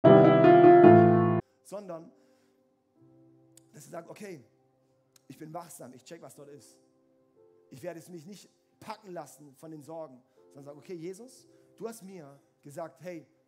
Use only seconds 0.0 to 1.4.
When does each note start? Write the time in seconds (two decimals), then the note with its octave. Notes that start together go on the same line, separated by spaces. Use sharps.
0.04 C3 D#3 G3 B3 E4
0.24 E4
0.44 F4
0.64 F4
0.83 A2 E3 A3 F4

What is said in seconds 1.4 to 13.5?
Sondern, dass ihr sagt, okay, ich bin wachsam, ich check, was dort ist. Ich werde es mich nicht packen lassen von den Sorgen, sondern sagen, okay, Jesus, du hast mir gesagt, hey,